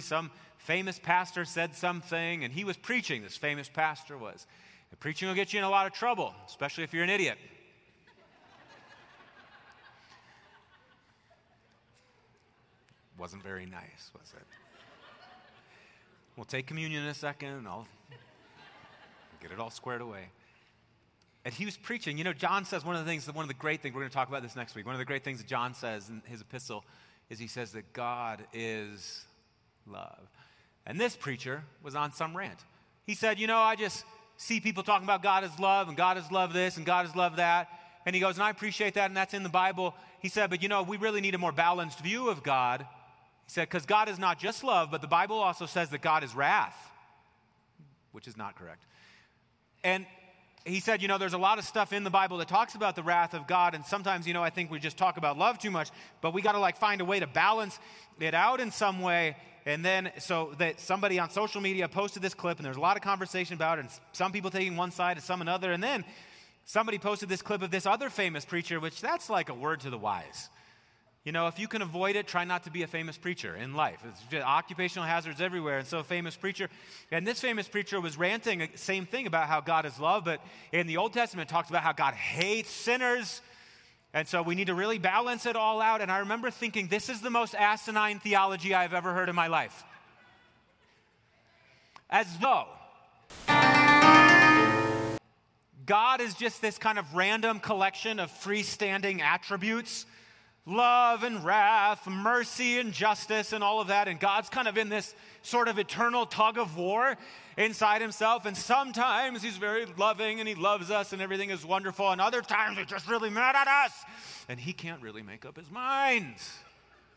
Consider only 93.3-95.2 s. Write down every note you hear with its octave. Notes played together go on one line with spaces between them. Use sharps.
C3 G3 A#3 D4
C4
D4
D4
C3 G3 A#3 D#4
F4
F4
D#4
A2 A3